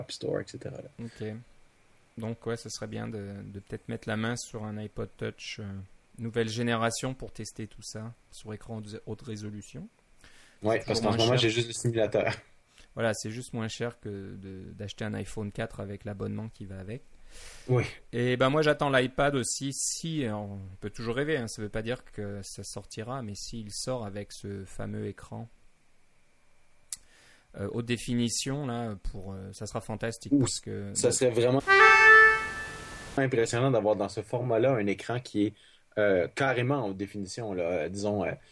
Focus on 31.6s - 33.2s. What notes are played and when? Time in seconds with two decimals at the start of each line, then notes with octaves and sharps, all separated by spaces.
31.69 G4
31.80 A4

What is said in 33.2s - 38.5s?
impressionnant d'avoir dans ce format-là un écran qui est euh, carrément en définition, là, euh, disons euh,